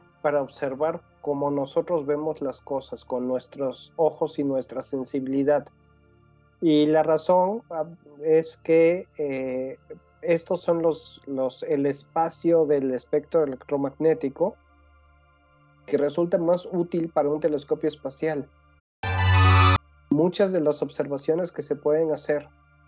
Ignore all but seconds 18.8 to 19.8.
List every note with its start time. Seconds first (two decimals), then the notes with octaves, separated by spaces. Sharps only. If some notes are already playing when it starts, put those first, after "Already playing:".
19.03 F#2 G5 A5
19.18 A5 B5
19.24 F#2
19.34 C#6 D#6
19.45 F#3 D6 E6